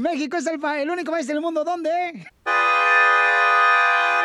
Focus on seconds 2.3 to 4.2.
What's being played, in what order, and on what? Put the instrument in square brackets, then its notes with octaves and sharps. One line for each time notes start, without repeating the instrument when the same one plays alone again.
[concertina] F4 G#4 B4 D5 G5 D#6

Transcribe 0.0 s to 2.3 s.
México es el, el único país en el mundo, ¿dónde?